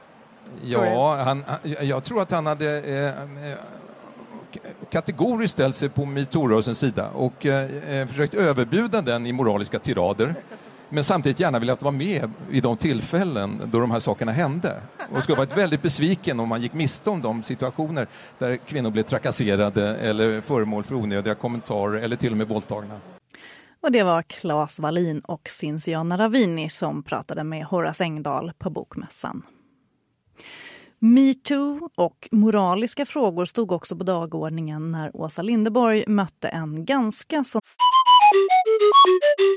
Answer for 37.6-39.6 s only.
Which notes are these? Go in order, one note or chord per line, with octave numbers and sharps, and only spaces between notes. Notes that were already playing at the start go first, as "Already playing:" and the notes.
B5
C6
B5
G#5
G4
F#5
A4
G#4
C#6
F#4
D5
G4